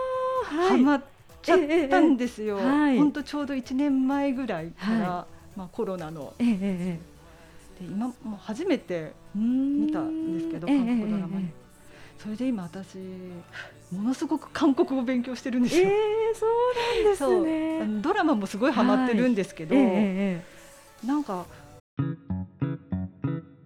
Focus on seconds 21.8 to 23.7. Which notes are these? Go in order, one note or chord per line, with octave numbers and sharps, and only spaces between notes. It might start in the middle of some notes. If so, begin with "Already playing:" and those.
C#3 E3
F#2
C#3 E3
F#2
C#3 E3